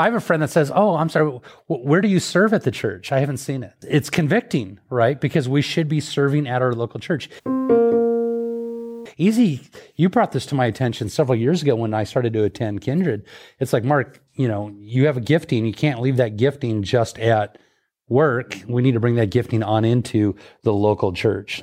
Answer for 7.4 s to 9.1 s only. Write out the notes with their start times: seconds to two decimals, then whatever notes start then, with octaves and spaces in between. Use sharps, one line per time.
7.46 C4
7.69 A#3
7.92 A#3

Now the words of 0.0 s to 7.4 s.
I have a friend that says, "Oh, I'm sorry. Where do you serve at the church? I haven't seen it." It's convicting, right? Because we should be serving at our local church.